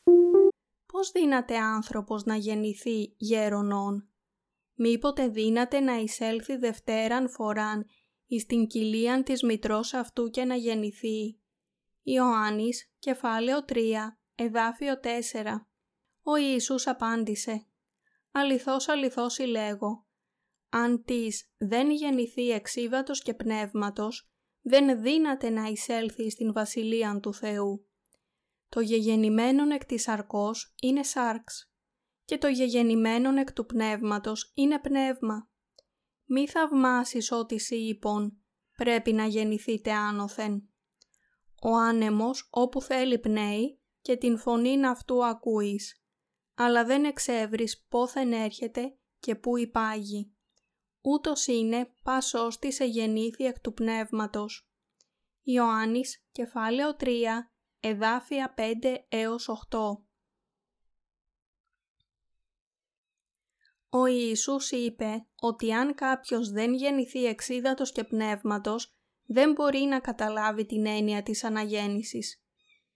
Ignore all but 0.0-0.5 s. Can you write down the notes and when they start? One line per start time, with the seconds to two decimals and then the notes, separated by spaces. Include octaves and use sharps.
0.07 F4
0.34 G4